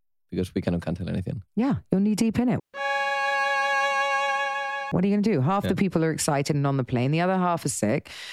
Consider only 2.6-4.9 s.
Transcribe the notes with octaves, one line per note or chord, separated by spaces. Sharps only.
C#5 G#5